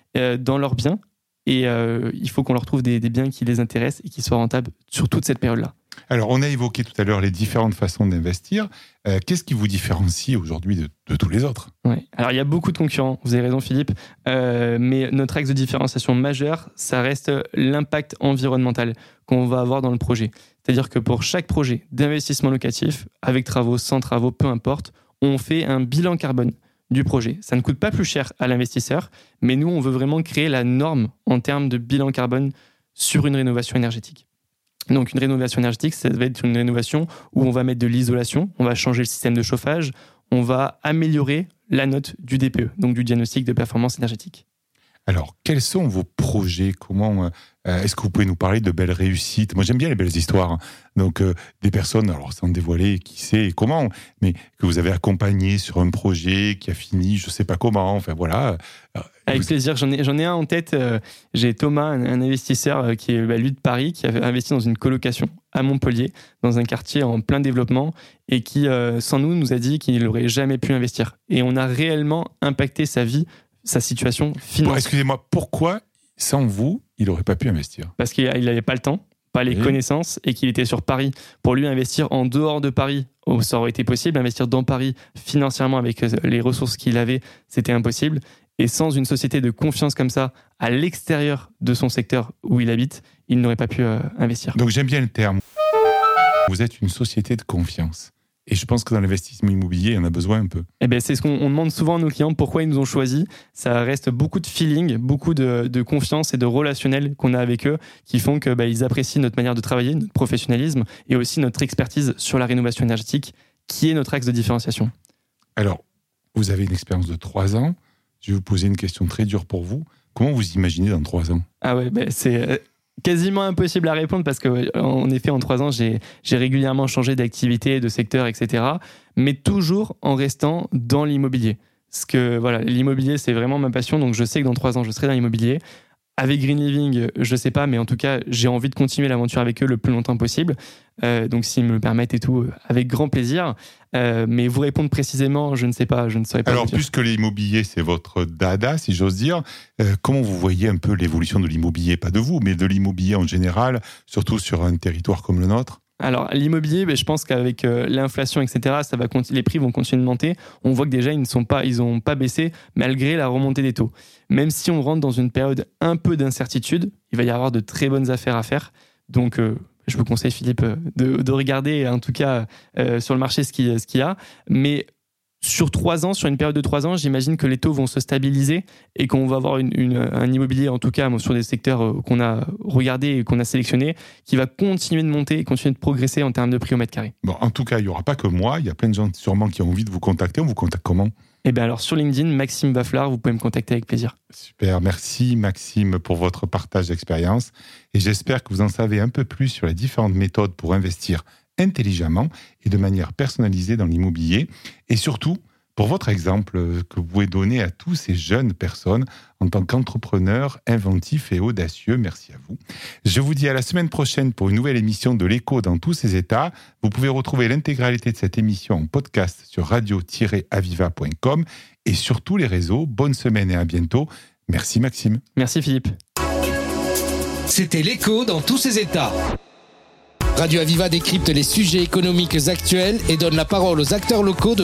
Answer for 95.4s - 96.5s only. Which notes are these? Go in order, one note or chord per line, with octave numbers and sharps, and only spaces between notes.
D#5
A4
G5
E6
F#5
D#5